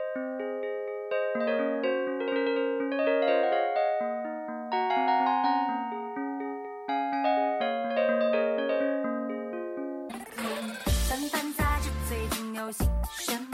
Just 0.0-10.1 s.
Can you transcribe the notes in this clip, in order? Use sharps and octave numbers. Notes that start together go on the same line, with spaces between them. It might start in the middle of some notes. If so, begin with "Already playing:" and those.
Already playing: C5 D#5
C4
G#4
G#4
G#4
G#4 C5 D#5
A#3
D#5
A#4 C#5
C#4
F#4 C5
C#4
A#4
C5
C#4 A#4
A#4
C#4 C5
C#4
C#5
D#5
C#4 A#4 C#5
F5
F4 C5 D#5
F#5
G#4 C#5 F5
G#4 D#5 F#5
A#3
D#4
A#3
F#4 F#5 A#5
F5 G#5
C4
F#5 A#5
C4
G#5 C6
C#4 F#5 A#5
A#3
G#4
C#4
G#4
G#4
C#4 F5 G#5
C#4 G#5
D#5 F#5
G#4
A#3 C#5 F5
A#3
C#5
C5 D#5
A#3
D#5
G#4 A#4 C#5
C#4 C#5
C5 D#5
C#4
A#3
G#4
F4
C#4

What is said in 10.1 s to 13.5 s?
空。翻翻杂志，最近流行什